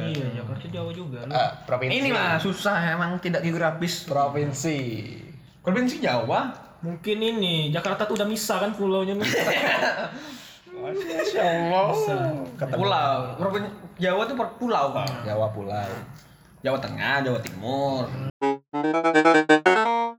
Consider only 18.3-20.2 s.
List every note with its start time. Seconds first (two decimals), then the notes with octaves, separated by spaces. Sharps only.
18.42 C#3
18.74 D3
18.83 D#3
18.93 E3
19.04 E3
19.14 D#3
19.24 E3
19.34 D#3
19.49 D#3
19.65 F#3
19.76 A3
19.85 A#3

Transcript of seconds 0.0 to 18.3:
Iya, Jakarta Jawa juga. Lu. Eh, provinsi Ini mah susah emang tidak geografis. provinsi Provinsi Jawa. Mungkin ini Jakarta tuh udah misah kan pulaunya misah. Masya Allah Pulau. Provinsi Jawa tuh per pulau, Pak. Jawa pulau Jawa Tengah, Jawa Timur,